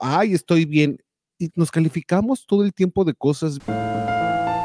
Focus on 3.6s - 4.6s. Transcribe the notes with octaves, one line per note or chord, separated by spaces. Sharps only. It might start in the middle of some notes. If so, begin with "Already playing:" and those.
A2 F5
A2
F5
E3
A5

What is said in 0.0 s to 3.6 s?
ay, estoy bien. Y nos calificamos todo el tiempo de cosas